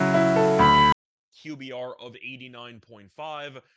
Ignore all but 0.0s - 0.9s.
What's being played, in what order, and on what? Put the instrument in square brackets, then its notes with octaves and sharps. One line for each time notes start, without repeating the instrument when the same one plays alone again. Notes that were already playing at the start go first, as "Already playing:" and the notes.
Already playing: [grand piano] C#3 F#3 E4
E4
A4
[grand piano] D2 [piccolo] B5